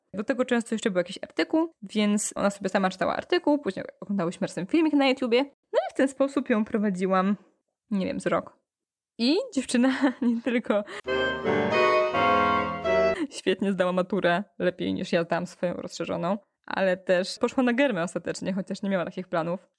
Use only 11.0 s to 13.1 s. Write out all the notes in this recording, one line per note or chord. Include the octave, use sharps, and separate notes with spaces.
D#2 C3 C5
G2 A#2 D3 F#3 G3 A3
D#4 F#4 G#4 A4 B4 D#5
E2 G#2 C#4 C5 F5
D#2 F#3 E5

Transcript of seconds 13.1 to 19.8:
świetnie zdała maturę, lepiej niż ja zdałam swoją rozszerzoną, ale też poszła na germę ostatecznie, chociaż nie miała takich planów.